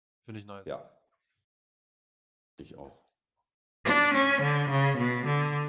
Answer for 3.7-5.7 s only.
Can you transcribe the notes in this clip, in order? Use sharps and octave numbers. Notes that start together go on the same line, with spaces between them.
D4
C#4
D3
C#3
B2
D3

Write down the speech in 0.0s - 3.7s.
Finde ich nice. Ja. Ich auch.